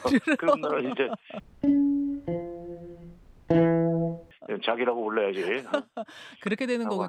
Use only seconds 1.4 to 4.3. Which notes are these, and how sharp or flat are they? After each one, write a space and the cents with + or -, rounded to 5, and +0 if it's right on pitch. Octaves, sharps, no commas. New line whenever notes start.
C#4 +35
F3 -25
E3 +10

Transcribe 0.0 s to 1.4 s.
그럼 나는 이제